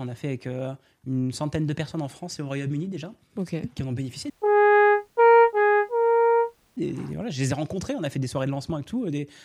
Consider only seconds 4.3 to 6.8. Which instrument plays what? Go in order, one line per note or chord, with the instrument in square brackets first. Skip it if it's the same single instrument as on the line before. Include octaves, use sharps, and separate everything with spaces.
[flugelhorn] G#4
A#4
G#4
A#4